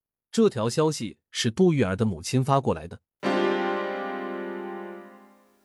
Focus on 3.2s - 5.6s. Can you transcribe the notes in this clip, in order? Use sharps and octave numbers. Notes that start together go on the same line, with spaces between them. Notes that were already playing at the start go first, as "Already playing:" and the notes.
G3 G#3 C4 D4 F4 G4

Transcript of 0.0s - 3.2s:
这条消息是杜玉儿的母亲发过来的。